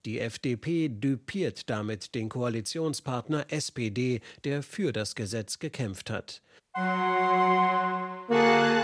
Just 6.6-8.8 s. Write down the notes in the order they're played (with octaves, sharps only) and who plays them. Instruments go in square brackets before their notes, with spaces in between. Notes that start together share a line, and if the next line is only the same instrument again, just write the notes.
[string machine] F#3 [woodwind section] F#5 C6
[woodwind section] D3 F#4 [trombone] A#3 [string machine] G#4 A5 F#6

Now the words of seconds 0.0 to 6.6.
Die FDP düpiert damit den Koalitionspartner SPD, der für das Gesetz gekämpft hat.